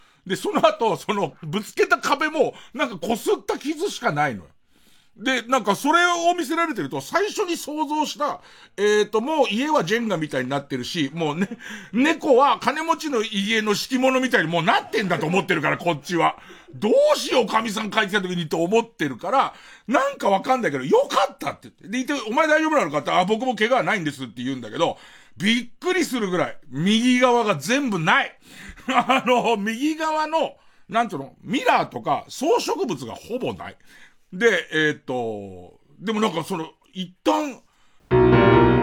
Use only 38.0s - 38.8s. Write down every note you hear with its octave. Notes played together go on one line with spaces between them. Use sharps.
B1 F#4
E4
A#2 G3 E4
G4
F#4
B1 F4